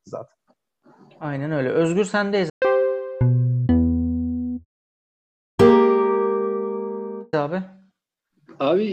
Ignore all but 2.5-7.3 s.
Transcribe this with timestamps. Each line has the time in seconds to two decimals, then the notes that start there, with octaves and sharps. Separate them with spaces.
2.62 G4 C5
3.21 B2
3.69 E2 B3
5.59 G#3 A#3 G4 A#4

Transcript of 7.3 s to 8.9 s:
abi. Abi